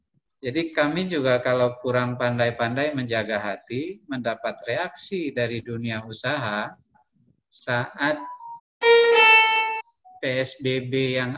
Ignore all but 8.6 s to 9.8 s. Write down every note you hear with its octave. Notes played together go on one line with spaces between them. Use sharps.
A#4
A4